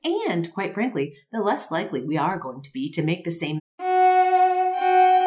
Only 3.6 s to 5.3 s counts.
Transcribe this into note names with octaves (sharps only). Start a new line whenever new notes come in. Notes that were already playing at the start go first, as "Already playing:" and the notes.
F#4
F#4 G5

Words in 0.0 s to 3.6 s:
And quite frankly, the less likely we are going to be to make the same